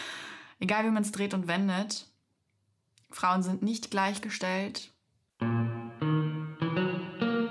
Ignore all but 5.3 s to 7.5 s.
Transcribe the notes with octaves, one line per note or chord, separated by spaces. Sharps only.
A#2
D#3
E3
F#3
A#3